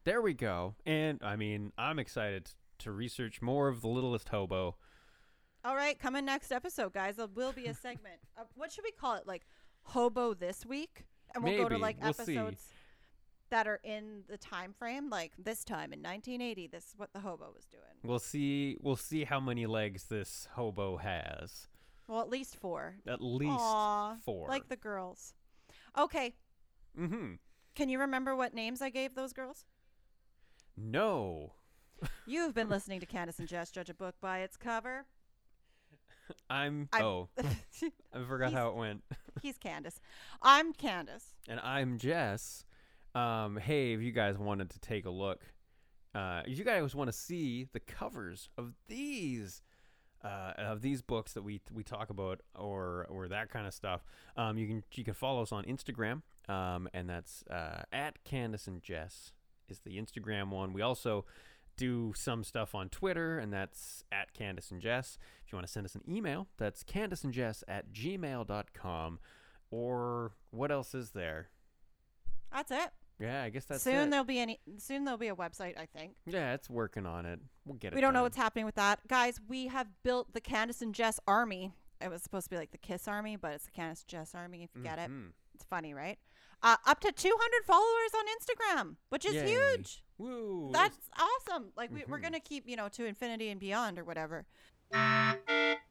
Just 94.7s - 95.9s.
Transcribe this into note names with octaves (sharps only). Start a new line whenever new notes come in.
C3 A3 E6 A6 A#6
D4 A#4 E5 F5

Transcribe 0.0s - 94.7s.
There we go. And I mean, I'm excited to research more of the Littlest Hobo. All right, coming next episode, guys. There will be a segment. uh, what should we call it? Like Hobo this week, and we'll go to like We'll see. episodes that are in the time frame. Like this time in 1980, this is what the hobo was doing. We'll see. We'll see how many legs this hobo has. Well, at least four. At least Aw, four. like the girls. Okay, Mm-hmm. can you remember what names I gave those girls? No. You've been listening to Candace and Jess judge a book by its cover. I'm. I'm- oh, I forgot how it went. He's Candace. I'm Candace. and I'm Jess. Um, hey, if you guys wanted to take a look, uh, you guys want to see the covers of these. Uh, of these books that we we talk about or or that kind of stuff, um, you can you can follow us on Instagram, um, and that's uh, at Candace and Jess is the Instagram one. We also do some stuff on Twitter, and that's at Candace and Jess. If you want to send us an email, that's Candace and Jess at gmail.com. Or what else is there? That's it. Yeah, I guess that's soon it. there'll be any. Soon there'll be a website. I think. Yeah, it's working on it. We'll get it. We don't know what's happening with that. Guys, we have built the Candace and Jess army. It was supposed to be like the Kiss army, but it's the Candace Jess army if you get it. Mhm. It's funny, right? Uh, up to 200 followers on Instagram, which is Yay. huge. Woo! That's awesome. Like we, Mm-hmm. we're going to keep, you know, to infinity and beyond or whatever.